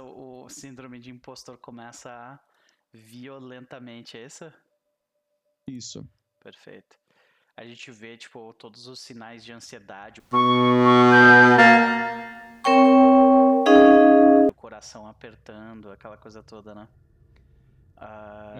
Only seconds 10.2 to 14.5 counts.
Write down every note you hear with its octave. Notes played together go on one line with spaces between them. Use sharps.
B2 C#6
C#6
G6
A#3 A6
C4 A#4 C#5 G5 C#6
C#4 D#4 G#4 D#5 F5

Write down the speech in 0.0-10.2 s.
o síndrome de impostor começa a violentamente, é isso? Isso. Perfeito. A gente vê, tipo, todos os sinais de ansiedade,